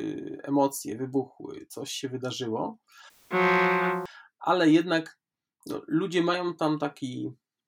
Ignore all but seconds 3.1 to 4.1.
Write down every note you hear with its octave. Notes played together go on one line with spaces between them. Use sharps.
F3 F#3